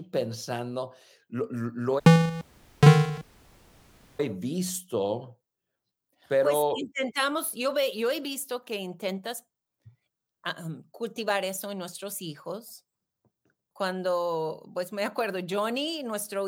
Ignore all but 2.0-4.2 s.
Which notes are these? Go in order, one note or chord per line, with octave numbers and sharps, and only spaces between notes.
E3
D3 D#3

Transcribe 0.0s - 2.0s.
pensando, lo